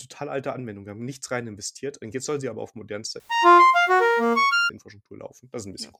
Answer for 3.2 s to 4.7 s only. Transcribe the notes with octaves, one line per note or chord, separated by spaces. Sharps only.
A#5
F4
C6
F5
F#4
A#4
A#3
C#6
F6